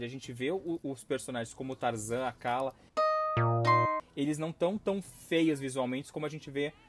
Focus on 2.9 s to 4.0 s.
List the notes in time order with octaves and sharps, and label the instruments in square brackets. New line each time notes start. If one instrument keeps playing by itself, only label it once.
[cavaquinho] D#5
[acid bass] A#2
[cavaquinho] D#4 C6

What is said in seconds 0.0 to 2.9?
A gente vê o- os personagens como o Tarzan, a Kala,